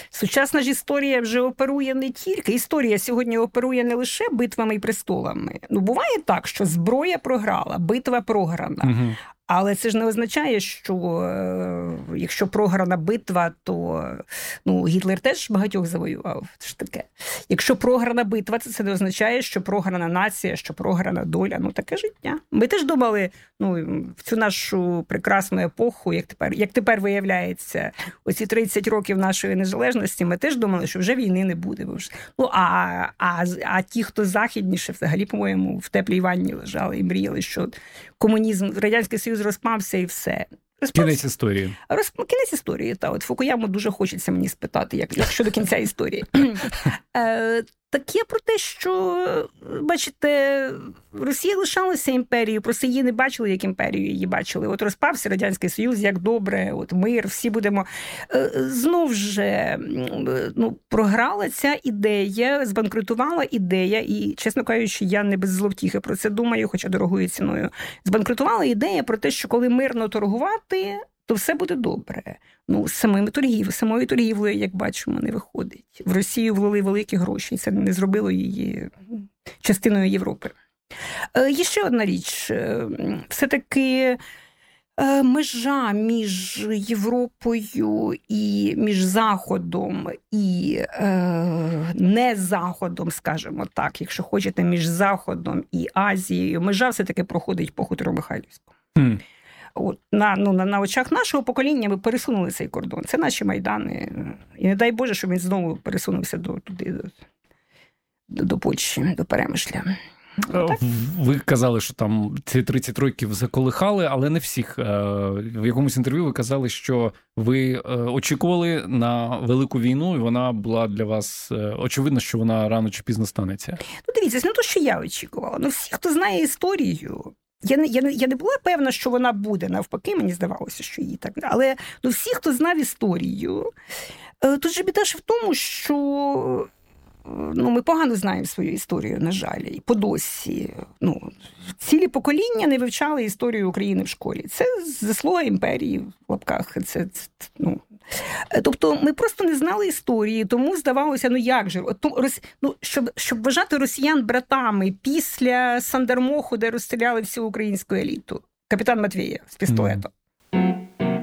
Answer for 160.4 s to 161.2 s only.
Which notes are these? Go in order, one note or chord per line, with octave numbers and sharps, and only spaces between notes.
F#3 A3 C4 F4
C3 D#3 F#3 A#3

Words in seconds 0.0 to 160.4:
Сучасна ж історія вже оперує не тільки. Історія сьогодні оперує не лише битвами і престолами. Ну, буває так, що зброя програла, битва програна. Угу. Але це ж не означає, що е, якщо програна битва, то ну, Гітлер теж багатьох завоював. Це ж таке. Якщо програна битва, це це не означає, що програна нація, що програна доля. Ну таке життя. Ми теж думали, ну в цю нашу прекрасну епоху, як тепер, як тепер виявляється, оці 30 років нашої незалежності, ми теж думали, що вже війни не буде. Ну а а, а ті, хто західніше, взагалі, по-моєму, в теплій ванні лежали і мріяли, що комунізм, радянський союз розпався і все. Розпався. Кінець історії. Роз... Кінець історії. Та от Фукуяму дуже хочеться мені спитати, як, як щодо кінця історії. Е, таке про те, що, бачите, Росія лишалася імперією, просто її не бачили, як імперію її бачили. От розпався Радянський Союз, як добре, от мир, всі будемо. Е, знов же ну, програла ця ідея, збанкрутувала ідея, і, чесно кажучи, я не без зловтіхи про це думаю, хоча дорогою ціною. Збанкрутувала ідея про те, що коли мирно торгувати то все буде добре. Ну, з самими торгів, самою торгівлею, як бачимо, не виходить. В Росію влили великі гроші, і це не зробило її частиною Європи. Е, є ще одна річ: е, все-таки. Е, межа між Європою і між Заходом і не Заходом, скажімо так, якщо хочете, між Заходом і Азією, межа все-таки проходить по хутору Михайлівському. Mm. От, На ну, на, на очах нашого покоління ми пересунули цей кордон. Це наші майдани. І не дай Боже, щоб він знову пересунувся до туди, до, до, до Польщі, до Перемишля. Так? Ви казали, що там ці 30 років заколихали, але не всіх. Е, в якомусь інтерв'ю ви казали, що ви е, очікували на велику війну, і вона була для вас е, очевидно, що вона рано чи пізно станеться. Ну, дивіться, не те, що я очікувала. Ну, всі, хто знає історію, я не я не, я не була певна, що вона буде навпаки, мені здавалося, що її так. Але ну, всі, хто знав історію, е, тут же біда ж в тому, що ну, ми погано знаємо свою історію, на жаль, і по досі. Ну, Цілі покоління не вивчали історію України в школі. Це заслуга імперії в лапках. Це, це ну. Тобто ми просто не знали історії, тому здавалося, ну як же, От, ну, щоб щоб вважати росіян братами після Сандермоху, де розстріляли всю українську еліту, капітан Матвієв з пістолетом, mm.